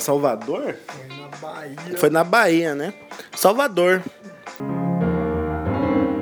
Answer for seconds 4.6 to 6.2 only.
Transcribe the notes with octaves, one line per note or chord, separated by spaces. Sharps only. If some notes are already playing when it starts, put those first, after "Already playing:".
Already playing: C#3 G#3
F3
F3
D#2 A#3
D#2
D#2
D#2
G2 C4
C#4
D#3 C4
A#3